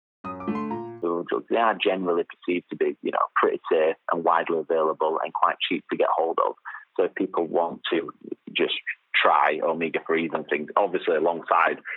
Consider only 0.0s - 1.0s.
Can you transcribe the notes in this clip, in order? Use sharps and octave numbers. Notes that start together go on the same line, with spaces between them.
F#2 D#6
D6
D3 A3
C6
A#2 A#5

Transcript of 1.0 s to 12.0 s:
with other drugs. They are generally perceived to be, you know, pretty safe and widely available and quite cheap to get hold of. So if people want to just try omega threes and things, obviously alongside